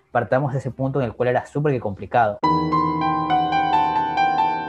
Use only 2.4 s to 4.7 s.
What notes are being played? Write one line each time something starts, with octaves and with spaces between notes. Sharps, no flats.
E2 D#3 B5
C6
G5
F#5
G5
A5
A5
G5
A5